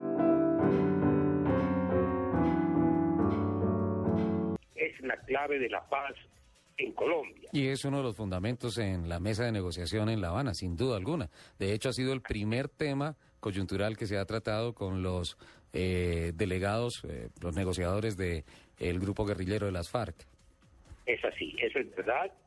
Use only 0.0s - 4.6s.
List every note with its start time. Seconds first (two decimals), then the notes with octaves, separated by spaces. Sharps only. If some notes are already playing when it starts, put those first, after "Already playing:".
Already playing: D3 G3 B3 E4
0.15 D3 G3 B3 E4
0.59 F#2 D3 G3 B3
1.02 F#2 D3 G3 B3
1.46 F#2 F#3 C4
1.89 F#2 F#3 C4
2.32 F#2 E3 B3 D4
2.75 F#2 E3 B3 D4
3.19 G2 F#3 A3
3.61 G2 F#3 A3
4.04 F#2 E3 A3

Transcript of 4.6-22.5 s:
es la clave de la paz en Colombia. Y es uno de los fundamentos en la mesa de negociación en La Habana, sin duda alguna. De hecho, ha sido el primer tema coyuntural que se ha tratado con los eh, delegados, eh, los negociadores del el grupo guerrillero de las FARC. Es así, eso es verdad,